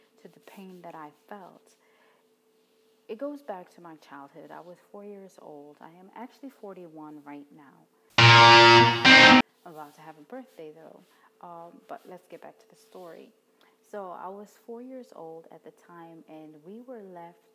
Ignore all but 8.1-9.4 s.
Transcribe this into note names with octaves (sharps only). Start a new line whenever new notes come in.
A#2
C4 D#4